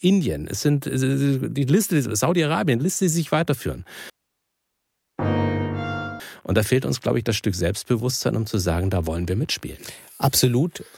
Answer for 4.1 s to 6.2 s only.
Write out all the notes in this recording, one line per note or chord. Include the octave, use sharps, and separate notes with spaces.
G1 G#2 A#3 D#4
F5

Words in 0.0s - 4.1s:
Indien, es sind die Liste, Saudi-Arabien, Liste, die sich weiterführen.